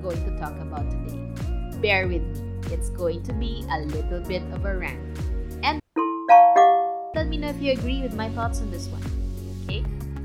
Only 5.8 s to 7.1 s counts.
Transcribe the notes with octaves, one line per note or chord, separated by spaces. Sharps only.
E4 A4 C6
D5 F5 A5 A#5 C#6
G4 D#5 F5 F#5 D6